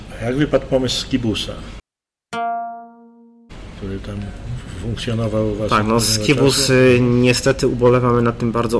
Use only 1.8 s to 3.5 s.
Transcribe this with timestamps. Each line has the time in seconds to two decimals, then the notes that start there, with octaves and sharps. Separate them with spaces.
2.33 A#3